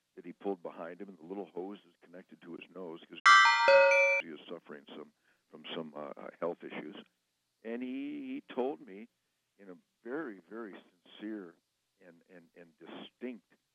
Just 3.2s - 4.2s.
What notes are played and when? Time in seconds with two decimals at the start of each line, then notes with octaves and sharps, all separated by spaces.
3.26 D6 E6 F6 G6 B6 C7
3.45 A#5
3.68 C#5
3.91 D7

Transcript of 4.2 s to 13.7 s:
he was suffering some from some uh, uh, health issues. And he, he told me in a very, very sincere and, and, and distinct,